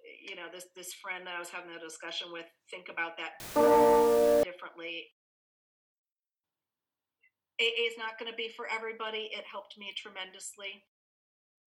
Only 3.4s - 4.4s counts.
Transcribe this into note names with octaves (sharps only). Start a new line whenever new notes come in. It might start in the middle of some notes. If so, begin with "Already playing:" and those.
A#3 D4